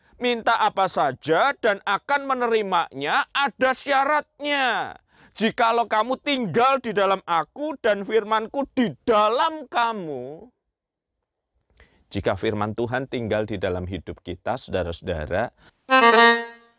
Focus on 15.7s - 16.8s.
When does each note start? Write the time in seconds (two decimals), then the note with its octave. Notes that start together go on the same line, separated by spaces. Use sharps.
15.91 C4
16.01 A#3
16.12 A3
16.16 A#3